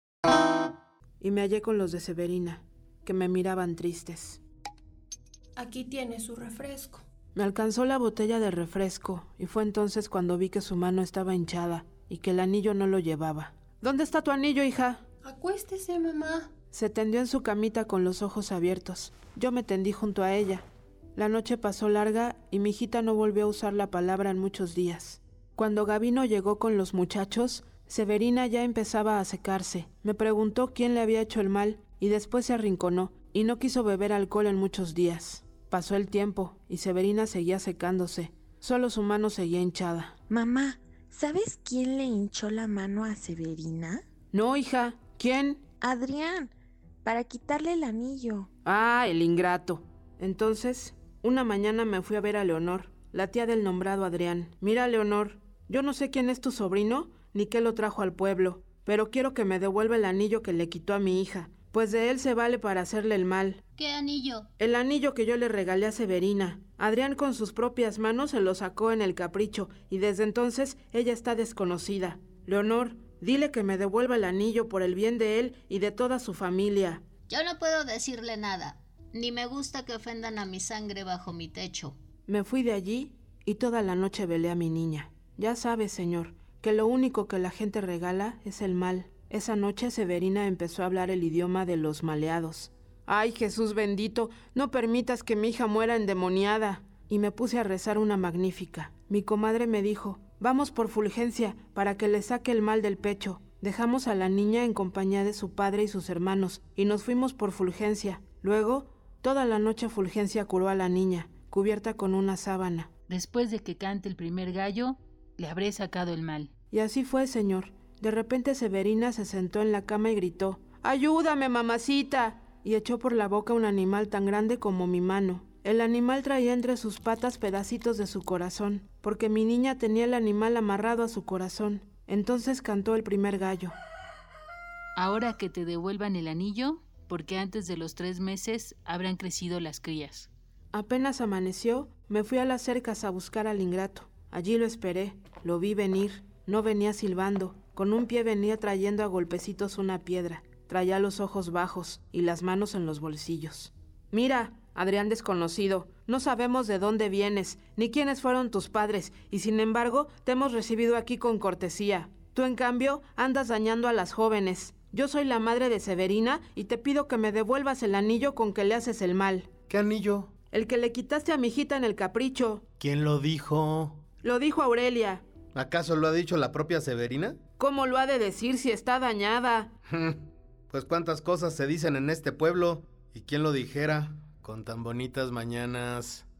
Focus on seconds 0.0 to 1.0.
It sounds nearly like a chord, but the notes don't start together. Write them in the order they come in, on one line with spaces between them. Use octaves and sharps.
E3 C4 D#4